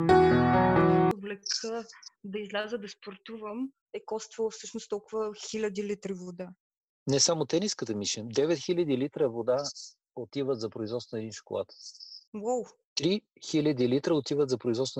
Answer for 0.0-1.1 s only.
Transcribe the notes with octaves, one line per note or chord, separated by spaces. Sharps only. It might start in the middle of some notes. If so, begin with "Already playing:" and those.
Already playing: E3
E2 F#4
B2
F#3
E3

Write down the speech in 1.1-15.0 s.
облека да изляза да спортувам, е коствала всъщност толкова хиляди литри вода. Не само тениската, Мишен. 9000 литра вода отиват за производство на един шоколад. Уоу! 3000 литра отиват за производство